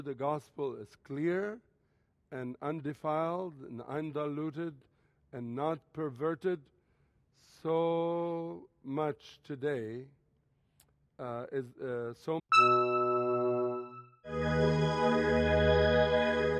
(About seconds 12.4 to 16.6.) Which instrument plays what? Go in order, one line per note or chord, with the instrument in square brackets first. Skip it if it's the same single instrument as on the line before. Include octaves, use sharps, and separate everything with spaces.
[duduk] B2 [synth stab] E6
[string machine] D#2 G#4 B4 D#5 G#6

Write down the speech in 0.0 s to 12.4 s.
the gospel is clear and undefiled and undiluted and not perverted, so much today uh, is uh, so